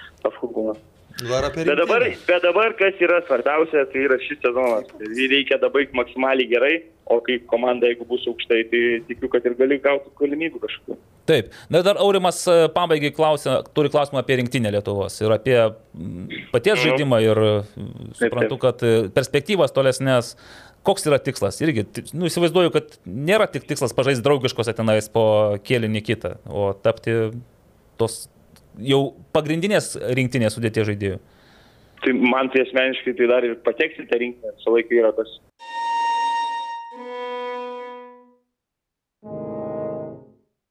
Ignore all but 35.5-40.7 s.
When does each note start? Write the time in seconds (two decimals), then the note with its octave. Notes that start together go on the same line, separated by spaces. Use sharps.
35.65 A#5
36.97 B3
39.25 G#1 D2 A2 C3 D#3 G#3